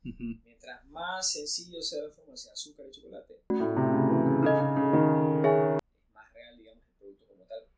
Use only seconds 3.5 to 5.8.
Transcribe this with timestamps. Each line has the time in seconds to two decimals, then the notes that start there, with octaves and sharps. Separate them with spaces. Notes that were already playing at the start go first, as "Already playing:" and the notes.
Already playing: A3 C#4 F#4
3.60 A2
3.76 C3
3.92 C#3
4.10 E3
4.26 C#3
4.43 C#3 D#4 A4 D#5
4.59 C#3
4.76 C#3
4.93 D#3
5.44 C#4 G#4 C#5 E5 G#5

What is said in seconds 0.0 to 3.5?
Ujú. Mientras más sencillo sea la fórmula, sea azúcar y chocolate,